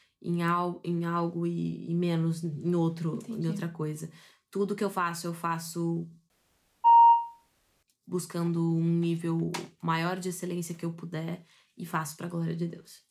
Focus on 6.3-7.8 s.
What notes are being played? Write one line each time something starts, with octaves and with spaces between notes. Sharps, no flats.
A#5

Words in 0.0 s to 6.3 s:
em, al, em algo e, e menos em outro, em outra coisa. Tudo que eu faço, eu faço